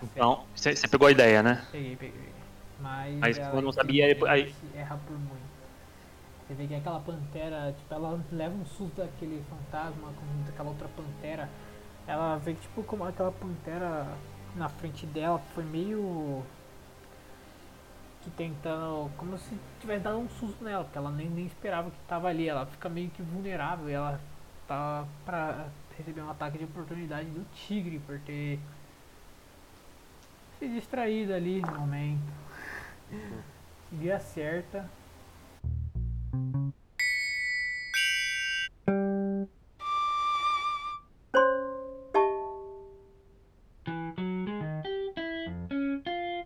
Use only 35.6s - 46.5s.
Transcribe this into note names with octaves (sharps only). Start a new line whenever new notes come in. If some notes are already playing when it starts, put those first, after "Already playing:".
D#1
A#1
C3
C#3
B6 C#7
G6 C#7 D7 F7 F#7
G3
D6
C#4 C5 C#5 C6
G4 D#5 E5 A5 C#6
E3
F#3
G#3
D#3
G4
E4
F2
C#4
F4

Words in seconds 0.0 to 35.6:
Então, você pegou a ideia, né? Peguei, peguei. Mas, ela, como eu não sabia, aí- erra por muito. Você vê que aquela pantera, tipo, ela leva um susto daquele fantasma com aquela outra pantera. Ela vê que, tipo, como aquela pantera na frente dela foi meio. que tentando. como se tivesse dado um susto nela, porque ela nem, nem esperava que tava ali. Ela fica meio que vulnerável e ela tá pra receber um ataque de oportunidade do tigre por ter se distraído ali no momento. Tigre acerta.